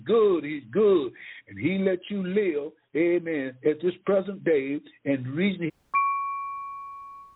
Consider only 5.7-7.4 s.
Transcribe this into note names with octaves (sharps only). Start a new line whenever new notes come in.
C#6 D7